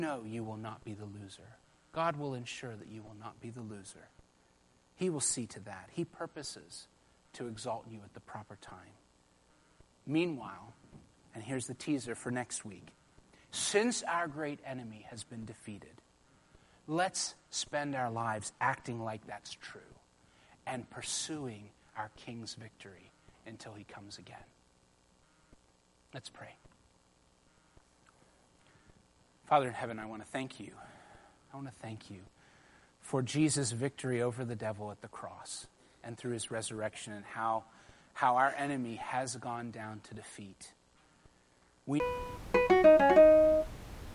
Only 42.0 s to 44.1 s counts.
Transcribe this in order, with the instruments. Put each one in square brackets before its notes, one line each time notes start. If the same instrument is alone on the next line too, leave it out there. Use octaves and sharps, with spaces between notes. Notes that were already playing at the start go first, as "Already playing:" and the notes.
Already playing: [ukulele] B4
B4
F#4
D#4
C#4
F#4
D#4